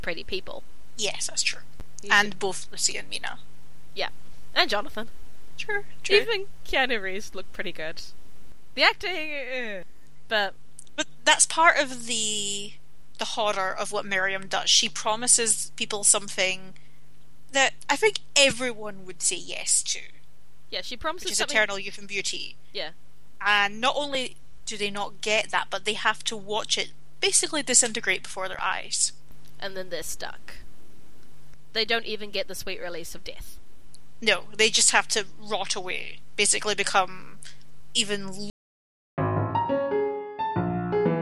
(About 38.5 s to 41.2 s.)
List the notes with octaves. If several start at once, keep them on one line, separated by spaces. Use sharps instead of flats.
G#1
A1
A#5
C#4
G#4
A5
A#1
G#4
E3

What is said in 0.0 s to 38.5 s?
pretty people. Yes, that's true. He's and both Lucy and Mina. Yeah, and Jonathan. True, true. Even Keanu Reeves looked pretty good. The acting, uh, but but that's part of the the horror of what Miriam does. She promises people something that I think everyone would say yes to. Yeah, she promises which is something... Eternal Youth and Beauty. Yeah. And not only do they not get that, but they have to watch it basically disintegrate before their eyes. And then they're stuck. They don't even get the sweet release of death. No, they just have to rot away, basically become even